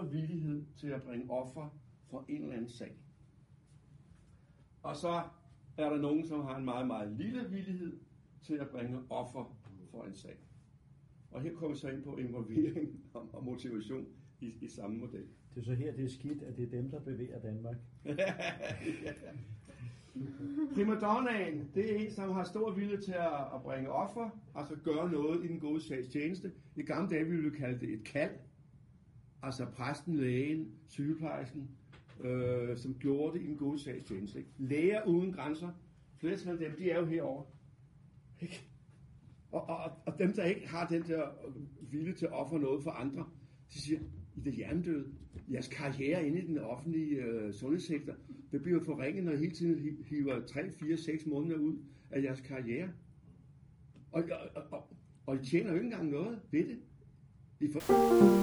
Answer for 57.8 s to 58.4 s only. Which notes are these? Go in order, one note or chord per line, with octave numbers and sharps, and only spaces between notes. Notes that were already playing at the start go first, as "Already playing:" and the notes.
A#3 G4
F4
G3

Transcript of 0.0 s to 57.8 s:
villighed til at bringe offer for en eller anden sag. Og så er der nogen, som har en meget, meget lille villighed til at bringe offer for en sag. Og her kommer så ind på involvering og motivation i, i samme model. Det er så her, det er skidt, at det er dem, der bevæger Danmark. Primadonnaen, det er en, som har stor vilje til at, at bringe offer, altså gøre noget i den gode sags tjeneste. I gamle dage ville vi kalde det et kald. Altså præsten, lægen, sygeplejersken, øh, som gjorde det i en god sags tjeneste. Ikke? Læger uden grænser, flest af dem, de er jo herovre. Ikke? Og, og, og dem, der ikke har den der vilje til at ofre noget for andre, de siger, I det hjernedøde. Jeres karriere inde i den offentlige øh, sundhedssektor, det bliver forringet, når I hele tiden hiver 3, 4, 6 måneder ud af jeres karriere. Og, og, og, og I tjener jo ikke engang noget ved det. I får